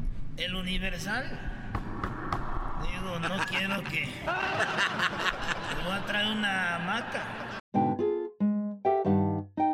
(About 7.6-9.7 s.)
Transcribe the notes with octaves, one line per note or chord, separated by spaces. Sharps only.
G#2 B2 D3 G5
F4 G#4 A4
G#3
G4 A4 A#4 E5 F#5 G5
G2 D#3 G4 F5 F#5 A5
D#4 G5